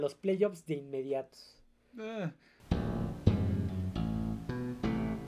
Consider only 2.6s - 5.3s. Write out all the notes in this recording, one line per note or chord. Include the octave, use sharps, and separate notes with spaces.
D1 A#1 D#2
F2 G#2 D3 G3
F#2
A1
B2
A1 C3 E3 A3